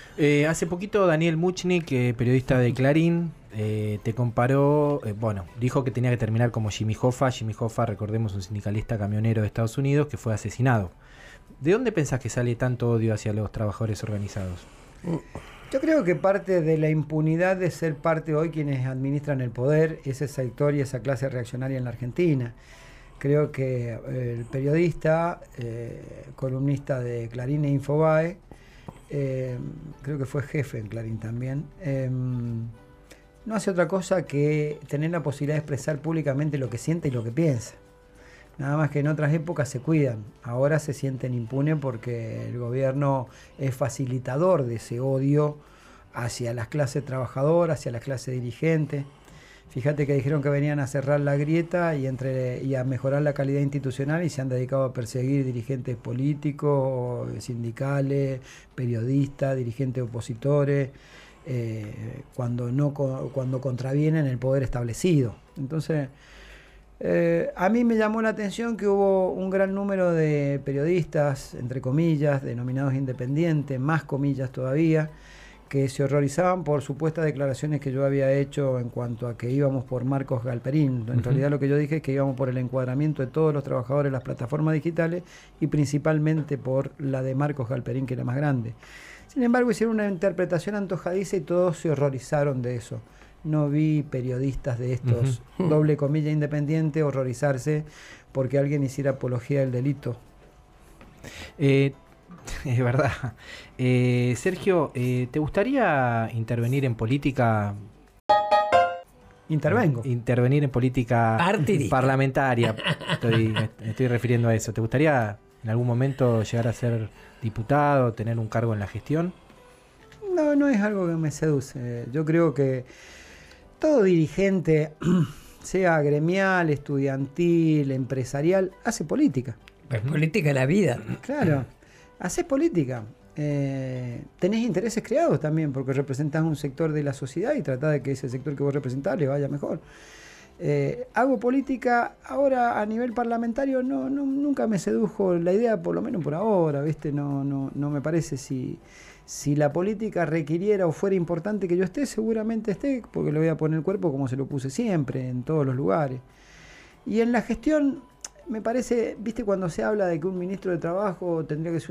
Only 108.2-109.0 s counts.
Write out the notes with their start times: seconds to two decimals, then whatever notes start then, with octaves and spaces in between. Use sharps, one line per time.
108.29 D#5 G#5
108.51 D#5 G#5
108.72 C5 F5